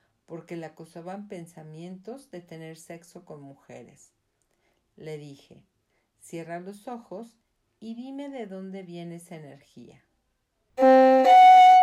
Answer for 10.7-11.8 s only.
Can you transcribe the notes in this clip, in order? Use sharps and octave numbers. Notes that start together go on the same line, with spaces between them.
C4
F#5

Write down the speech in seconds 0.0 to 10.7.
porque le acusaban pensamientos de tener sexo con mujeres. Le dije, cierra los ojos y dime de dónde viene esa energía.